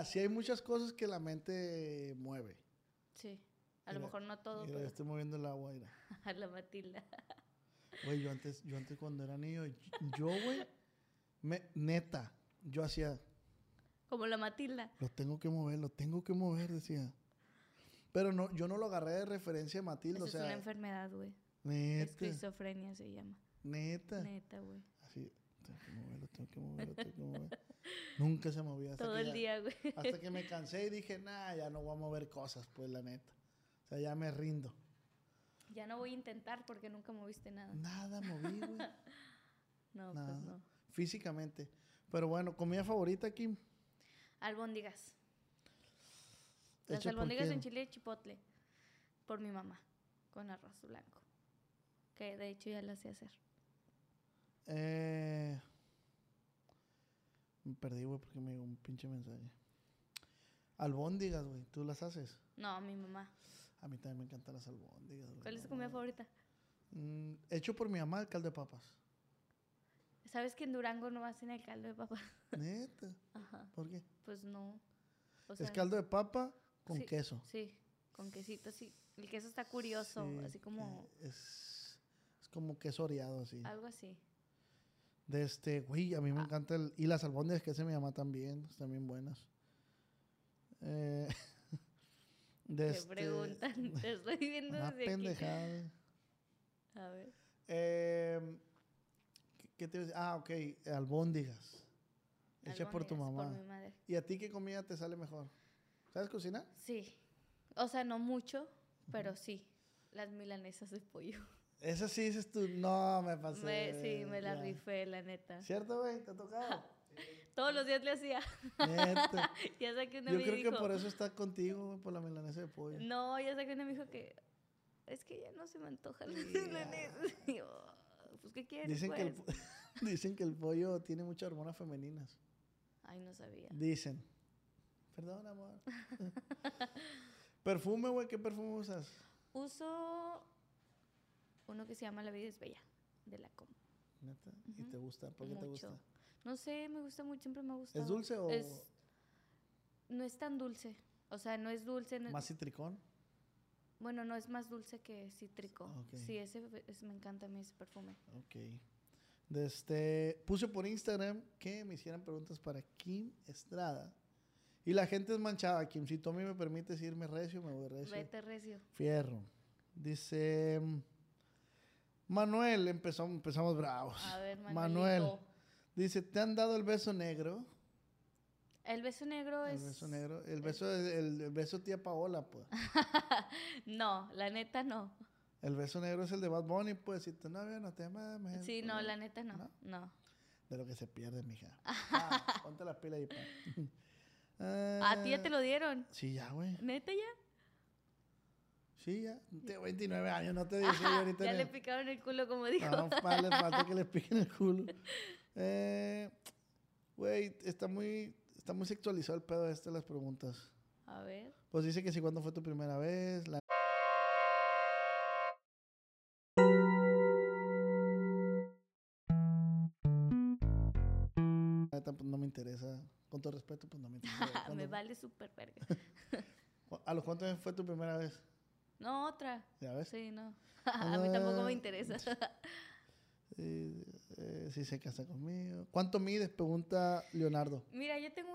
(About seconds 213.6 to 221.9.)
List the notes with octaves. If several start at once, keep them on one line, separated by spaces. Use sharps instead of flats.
C5 C#5 D#5 F5 C6 C#6
F#3 G4 B4 A#5 F6 B6
E3
D3
B3
A1
F1
E3